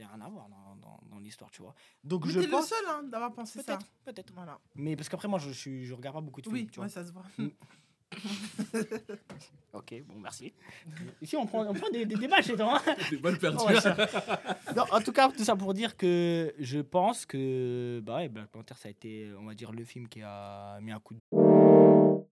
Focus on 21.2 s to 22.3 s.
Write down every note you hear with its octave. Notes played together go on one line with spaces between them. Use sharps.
D#3 G3 A3 A#3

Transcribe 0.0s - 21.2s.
n'y a rien à voir dans, dans, dans l'histoire, tu vois. Donc Mais je t'es le pense. seul hein, d'avoir pensé ça. Peut-être, peut-être. Voilà. Mais parce qu'après, moi, je, suis, je regarde pas beaucoup de films. Oui, tu ouais, vois. ça se voit. Ok, bon, merci. Ici, on prend, on prend des, des débats chez toi. hein. Des balles perdues. Ouais. Non, en tout cas, tout ça pour dire que je pense que bah ouais, Black Panther, ça a été, on va dire, le film qui a mis un coup de